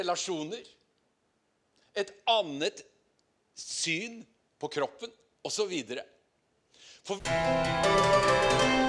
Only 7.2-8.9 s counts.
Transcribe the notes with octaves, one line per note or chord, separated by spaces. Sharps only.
E3 F4
C4
E3
G3 D5
D5
G3
D5
E3
C5
A2 C5
D5
C4 C5